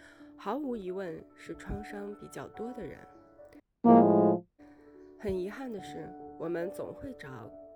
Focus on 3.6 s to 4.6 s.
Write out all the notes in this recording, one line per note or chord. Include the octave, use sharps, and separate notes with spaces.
A2 F3 G#3 A#3